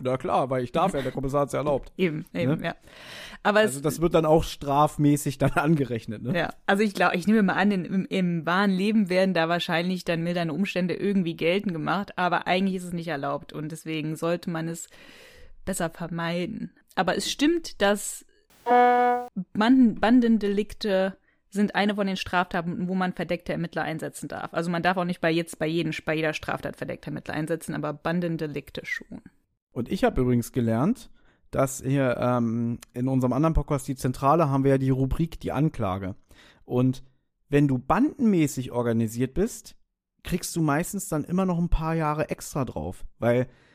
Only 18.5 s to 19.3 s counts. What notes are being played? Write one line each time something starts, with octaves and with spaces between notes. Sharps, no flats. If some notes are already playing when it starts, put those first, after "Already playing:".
B3